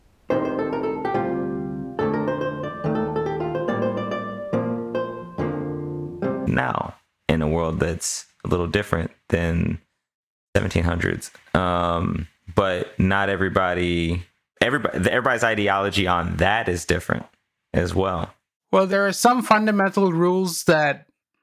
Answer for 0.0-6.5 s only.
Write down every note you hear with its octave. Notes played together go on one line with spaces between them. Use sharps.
C2 C3 D#3 C5
C5
A4
A#4
A4
G4
D2 C3 G3 F4
F2 D3 A3 A4
A#4
C5
C5
D5
D#2 D#3 A3
A4
A4
G4
F4
C5
A2 G3 A#3 D5
C5
D5
D5
A#2 F3 A#3
C5
F2 D3 F3 A#3
C3 G3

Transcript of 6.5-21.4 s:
now in a world that's a little different than 1700s. Um, but not everybody, everybody, everybody's ideology on that is different as well. Well, there are some fundamental rules that